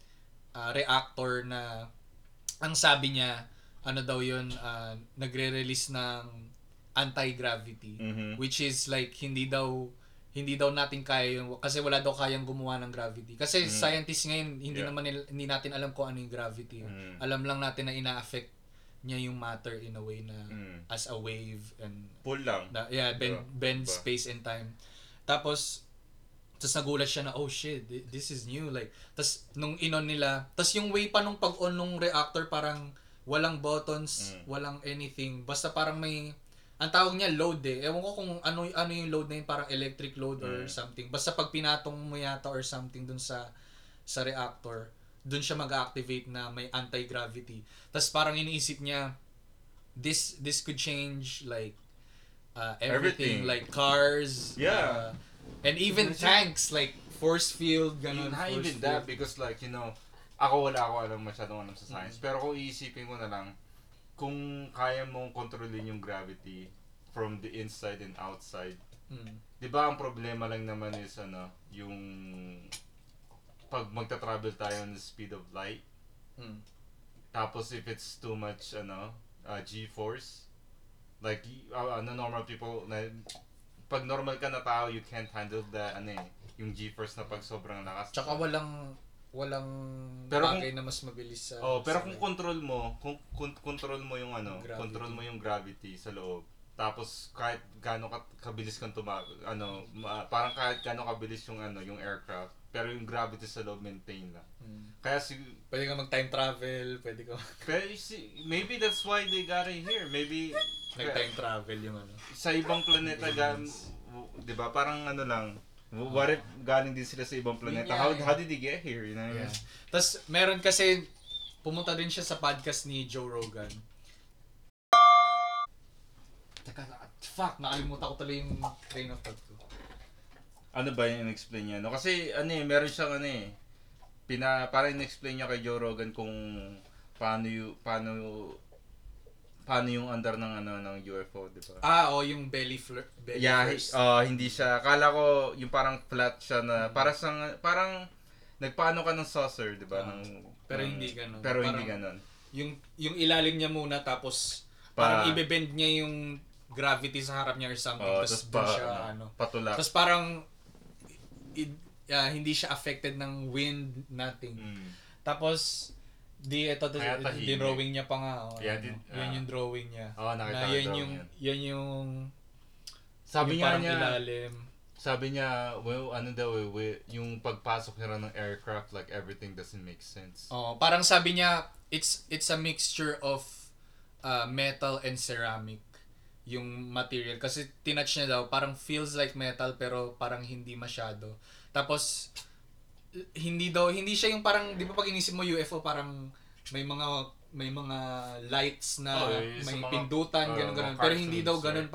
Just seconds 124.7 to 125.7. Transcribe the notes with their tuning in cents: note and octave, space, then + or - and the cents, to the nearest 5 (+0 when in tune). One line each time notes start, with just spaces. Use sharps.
F5 +20 D6 +0